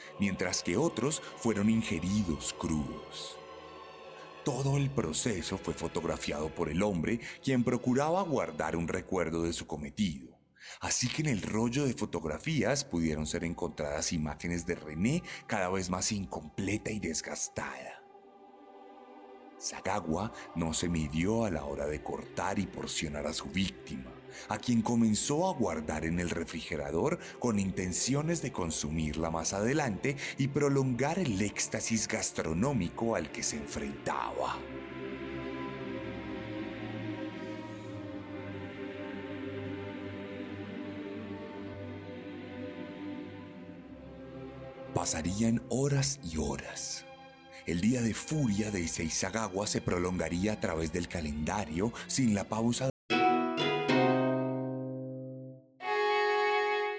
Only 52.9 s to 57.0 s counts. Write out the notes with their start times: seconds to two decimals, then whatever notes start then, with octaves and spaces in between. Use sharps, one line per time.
53.10 B3 E4 F#4 E5
53.57 G#4 B4 F5
53.88 C3 D#4 F#4 C5
55.82 F#4 G#4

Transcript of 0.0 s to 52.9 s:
mientras que otros fueron ingeridos crudos. Todo el proceso fue fotografiado por el hombre, quien procuraba guardar un recuerdo de su cometido. Así que en el rollo de fotografías pudieron ser encontradas imágenes de René cada vez más incompleta y desgastada. Sagawa no se midió a la hora de cortar y porcionar a su víctima a quien comenzó a guardar en el refrigerador con intenciones de consumirla más adelante y prolongar el éxtasis gastronómico al que se enfrentaba. Pasarían horas y horas el día de furia de Iseisawa se prolongaría a través del calendario sin la pausa